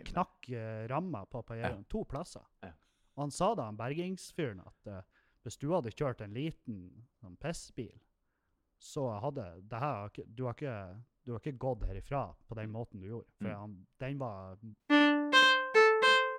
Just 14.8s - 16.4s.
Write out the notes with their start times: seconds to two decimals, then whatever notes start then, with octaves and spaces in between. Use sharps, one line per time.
14.91 D4
15.33 C5
15.74 A4
16.02 C5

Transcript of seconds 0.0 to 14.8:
jeg knakk eh, ramma på Pajeron to plasser. Ja. Og han sa da, han bergingsfyren, at uh, hvis du hadde kjørt en liten sånn pissbil, så hadde det her du, har ikke, du har ikke gått herifra på den måten du gjorde. For Mm. han, den var